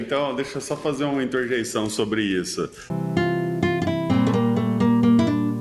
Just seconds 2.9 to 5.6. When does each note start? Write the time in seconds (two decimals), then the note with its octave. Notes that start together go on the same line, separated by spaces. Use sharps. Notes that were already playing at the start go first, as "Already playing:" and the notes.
Already playing: C3 E3 G3
3.17 F4
3.63 F4
3.82 F4
3.87 E4
4.10 A#2 G3 C4
4.27 A3
4.33 A#3
4.56 A3
4.80 A#3
5.03 A#3
5.19 E4
5.27 D4